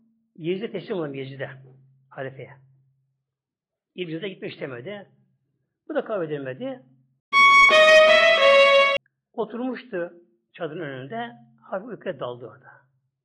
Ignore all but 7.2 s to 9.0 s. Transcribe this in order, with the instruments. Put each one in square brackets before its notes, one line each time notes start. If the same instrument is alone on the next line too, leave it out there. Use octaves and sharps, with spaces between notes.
[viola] C#6
D#5
E5
C#5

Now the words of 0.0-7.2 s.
Yezid'e teslim olayım Yezid'e. Halifeye. İblis'e gitmek istemedi. Bu da kabul edilmedi.